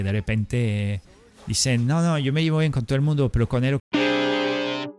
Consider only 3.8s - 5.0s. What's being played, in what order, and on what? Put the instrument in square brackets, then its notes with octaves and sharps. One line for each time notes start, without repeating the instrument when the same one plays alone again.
[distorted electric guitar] C3 [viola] G3 G#4 [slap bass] D4 [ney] C5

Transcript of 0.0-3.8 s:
de repente dicen, no, no, yo me llevo bien con todo el mundo, pero con él o